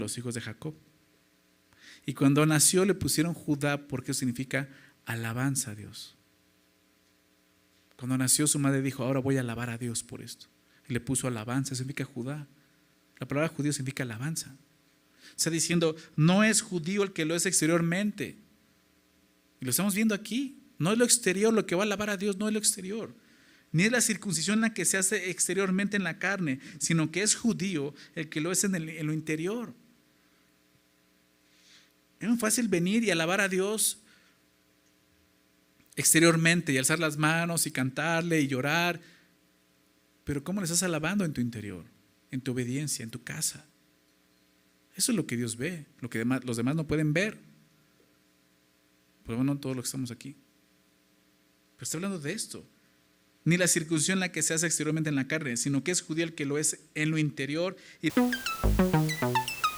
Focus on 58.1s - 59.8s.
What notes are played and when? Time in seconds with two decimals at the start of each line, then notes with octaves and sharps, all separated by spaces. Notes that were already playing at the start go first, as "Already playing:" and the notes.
58.17 B3
58.33 G6
58.46 E6
58.64 G#1
58.79 F#3
58.93 D#3
59.09 B6
59.22 B2
59.35 A5
59.48 E7
59.64 D#6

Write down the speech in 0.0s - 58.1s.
los hijos de Jacob. Y cuando nació le pusieron Judá porque significa alabanza a Dios. Cuando nació su madre dijo, ahora voy a alabar a Dios por esto. Y le puso alabanza, significa Judá. La palabra judío significa alabanza. Está diciendo, no es judío el que lo es exteriormente. Y lo estamos viendo aquí. No es lo exterior lo que va a alabar a Dios, no es lo exterior. Ni es la circuncisión la que se hace exteriormente en la carne, sino que es judío el que lo es en, en lo interior. Es muy fácil venir y alabar a Dios exteriormente y alzar las manos y cantarle y llorar. Pero ¿cómo le estás alabando en tu interior? en tu obediencia, en tu casa. Eso es lo que Dios ve, lo que los demás no pueden ver. Lo todos los que estamos aquí. Pero está hablando de esto. Ni la circuncisión la que se hace exteriormente en la carne, sino que es judío el que lo es en lo interior y